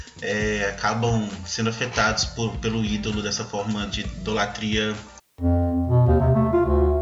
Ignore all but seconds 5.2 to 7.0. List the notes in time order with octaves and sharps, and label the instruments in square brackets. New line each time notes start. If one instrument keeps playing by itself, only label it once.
[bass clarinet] F2
B2
D#2
C3
A3
F4
D2